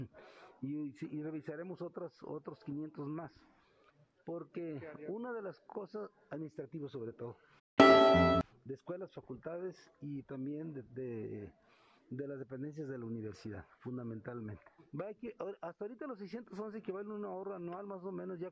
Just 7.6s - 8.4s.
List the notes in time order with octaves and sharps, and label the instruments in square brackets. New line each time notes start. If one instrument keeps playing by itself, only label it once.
[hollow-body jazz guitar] C#4 G4 A4 [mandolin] E5
[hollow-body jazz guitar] F2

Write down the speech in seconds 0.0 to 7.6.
y, revisaremos otros, otros 500 más porque una de las cosas administrativas sobre todo